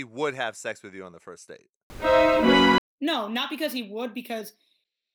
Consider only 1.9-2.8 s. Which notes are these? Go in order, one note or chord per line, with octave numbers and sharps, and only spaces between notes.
D#4 C5 E5
F#3 A#3 C#4 B4 B5